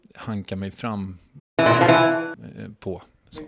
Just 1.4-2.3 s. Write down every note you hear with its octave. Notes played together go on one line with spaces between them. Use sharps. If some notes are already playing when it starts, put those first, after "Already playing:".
E3
A#2
E3
F3
E3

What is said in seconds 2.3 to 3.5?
eh, på. Så.